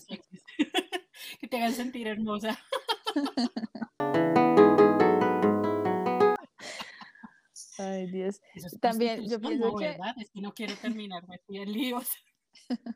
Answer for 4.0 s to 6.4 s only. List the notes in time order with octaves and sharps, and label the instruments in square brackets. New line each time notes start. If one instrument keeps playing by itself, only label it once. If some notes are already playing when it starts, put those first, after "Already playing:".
Already playing: [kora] C#3 B3 D4
E3
B3
G#2 G#4
G#2 G#4
F#3 A4
B3 B4
G#2
E4
F#3
B3
G#4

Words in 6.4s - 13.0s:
Ay, Dios. También yo pienso que... Es que no quiero terminar, me estoy en líos.